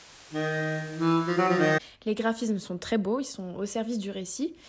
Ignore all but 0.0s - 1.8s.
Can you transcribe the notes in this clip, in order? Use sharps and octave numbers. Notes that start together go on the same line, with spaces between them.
D#3
E3
F3
F#3
F3
D#3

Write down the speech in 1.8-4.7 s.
Les graphismes sont très beaux, ils sont au service du récit.